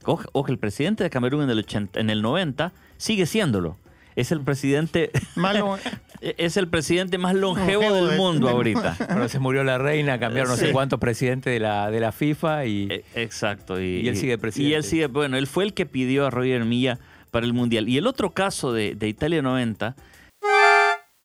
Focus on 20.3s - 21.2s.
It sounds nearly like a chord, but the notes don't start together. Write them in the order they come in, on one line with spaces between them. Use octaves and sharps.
G#4 G5 D6 A5 F5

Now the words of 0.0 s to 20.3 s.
Ojo, el presidente de Camerún en el, 80, en el 90 sigue siéndolo. Es el presidente es el presidente más longevo, del mundo ahorita. Pero se murió la reina, cambiaron no sé cuántos presidentes de la, de la FIFA y e, exacto y, él sigue presidente. Y él sigue, bueno, él fue el que pidió a Roger Milla para el mundial. Y el otro caso de, de Italia 90